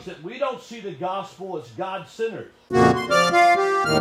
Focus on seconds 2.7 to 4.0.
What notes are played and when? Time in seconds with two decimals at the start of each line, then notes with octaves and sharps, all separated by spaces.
2.71 F2 A#2 C#3 A#3 F#4
2.96 C6
3.10 F3 D5 D6 F6
3.33 F4 F5
3.56 G4
3.85 D#2 A2 D#3 F6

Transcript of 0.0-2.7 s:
is that we don't see the gospel as God centered.